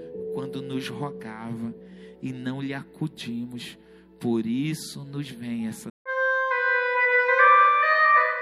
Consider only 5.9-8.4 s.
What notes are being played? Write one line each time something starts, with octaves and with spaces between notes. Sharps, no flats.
C5
B4
B4
B4
B4
C5
D5
D#5
D#5
D5
B4